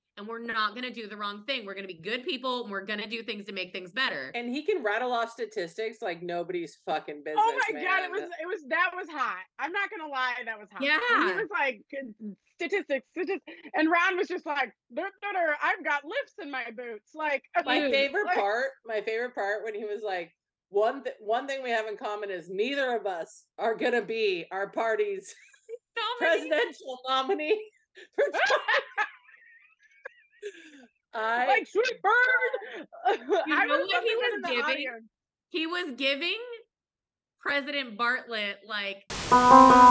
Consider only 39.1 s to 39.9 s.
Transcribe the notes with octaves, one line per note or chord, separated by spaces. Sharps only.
B3
C4
B3